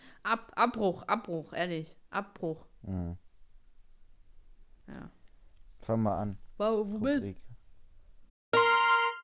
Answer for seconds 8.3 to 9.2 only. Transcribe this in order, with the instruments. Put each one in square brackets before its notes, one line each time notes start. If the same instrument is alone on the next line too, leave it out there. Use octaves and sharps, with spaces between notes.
[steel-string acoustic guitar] A#4 [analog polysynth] C6 F6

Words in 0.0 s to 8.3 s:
Ab, Abbruch, Abbruch, ehrlich. Abbruch. Mhm. Ja. Fangen wir an. Wow, womit? Rubrik.